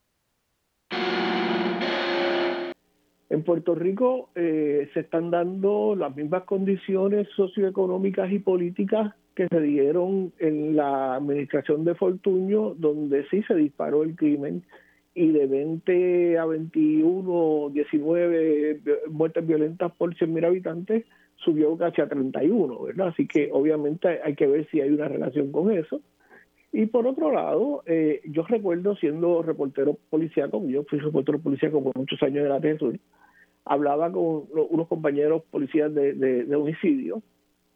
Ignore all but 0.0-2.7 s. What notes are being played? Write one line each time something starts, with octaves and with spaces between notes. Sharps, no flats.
F#2 A2 A#3 F4 F#4
C4 F4 C#5 D#5 E5